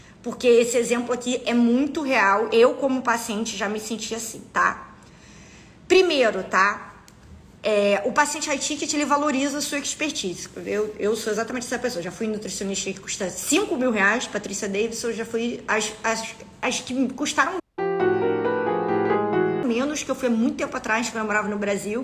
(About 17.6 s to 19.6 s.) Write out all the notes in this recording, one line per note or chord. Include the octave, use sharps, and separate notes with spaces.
F3 G4
A2 F#4
D4 A#4
A3 B4
F3 G#4
A2 G4
G4
G#3 G#4
E3 F#4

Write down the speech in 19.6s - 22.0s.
menos, que eu fui há muito tempo atrás, que eu morava no Brasil,